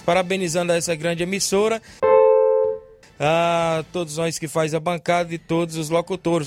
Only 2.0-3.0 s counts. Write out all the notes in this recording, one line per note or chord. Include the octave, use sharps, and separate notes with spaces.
A4 C5